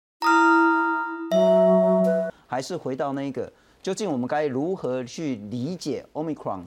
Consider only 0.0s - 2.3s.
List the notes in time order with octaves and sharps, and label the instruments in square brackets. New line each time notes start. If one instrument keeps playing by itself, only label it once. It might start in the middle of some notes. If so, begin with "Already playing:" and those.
[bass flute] E4 [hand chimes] A#5 D#6 F6
[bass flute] F#3 [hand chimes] E5
[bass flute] B4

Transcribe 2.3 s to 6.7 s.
还是回到那个，究竟我们该如何去理解 Omicron？